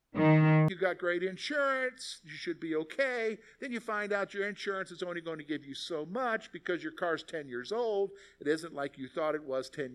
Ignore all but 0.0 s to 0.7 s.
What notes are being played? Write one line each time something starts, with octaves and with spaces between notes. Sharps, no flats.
D#3